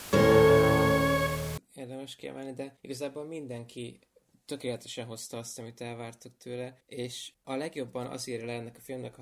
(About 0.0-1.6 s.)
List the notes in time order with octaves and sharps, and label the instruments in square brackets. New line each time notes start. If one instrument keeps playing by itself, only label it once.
[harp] D#1 [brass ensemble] A2 [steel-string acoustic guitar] C#4 A#4 C5 [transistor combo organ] C#5